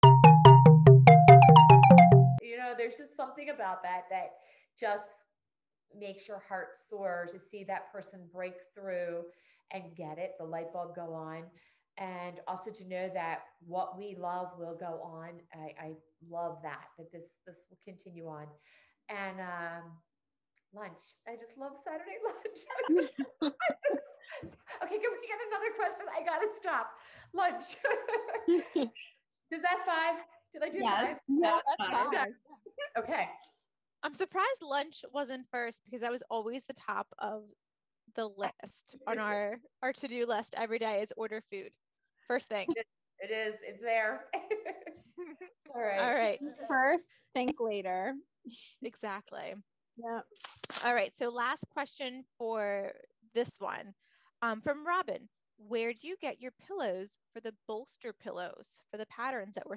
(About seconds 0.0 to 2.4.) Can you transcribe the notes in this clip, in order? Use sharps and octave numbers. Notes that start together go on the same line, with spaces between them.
C3 A#5
D#3 G#5
C3 A#5
D#3
C3
D#3 F5
C3 F5
G5
D#3
A#5
C3 G#5
G5
F3
F5
C3